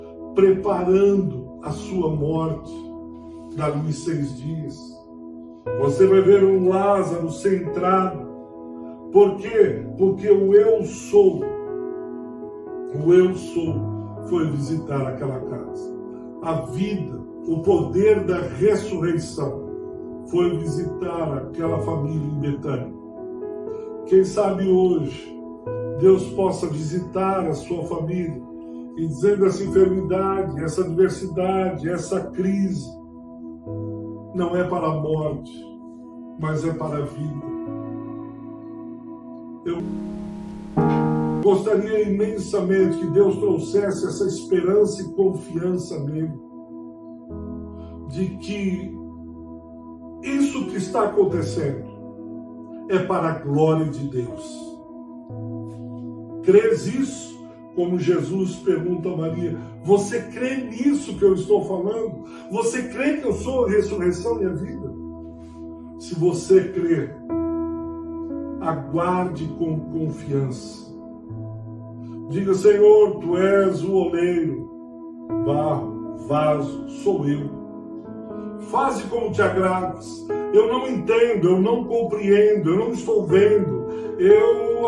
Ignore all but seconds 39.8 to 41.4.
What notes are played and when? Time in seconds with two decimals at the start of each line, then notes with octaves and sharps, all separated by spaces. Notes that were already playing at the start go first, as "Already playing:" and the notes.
Already playing: F3 G#3 D#4
40.77 D#3 A#3 G#4